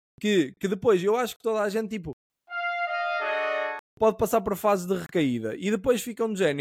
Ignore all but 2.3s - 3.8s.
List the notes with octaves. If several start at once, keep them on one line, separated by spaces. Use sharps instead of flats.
F5
D#5 F5
D4 F#4 G#4 A4 D5 D#5